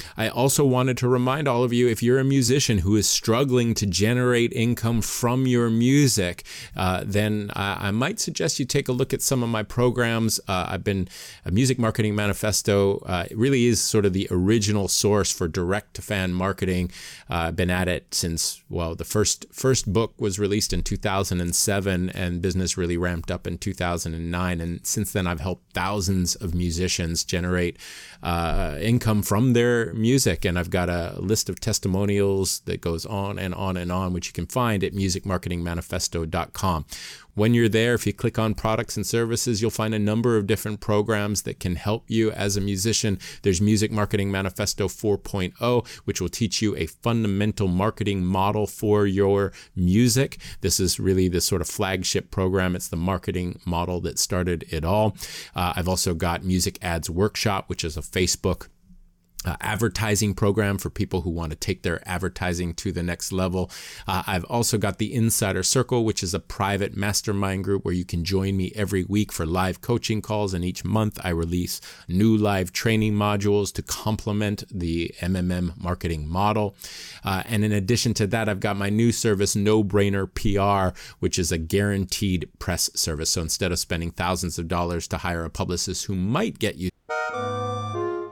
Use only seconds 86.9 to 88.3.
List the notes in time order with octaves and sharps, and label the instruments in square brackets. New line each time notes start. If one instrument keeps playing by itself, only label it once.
[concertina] A#4 D#5 F#5
[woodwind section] G#2 A3 [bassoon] B3 [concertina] D6
[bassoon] G#3 [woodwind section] F4